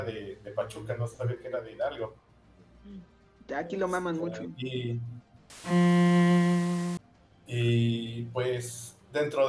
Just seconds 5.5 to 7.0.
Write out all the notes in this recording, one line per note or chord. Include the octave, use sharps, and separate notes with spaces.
F3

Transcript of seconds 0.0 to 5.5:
de, de Pachuca, no sabía que era de Hidalgo. Aquí lo maman mucho. Y,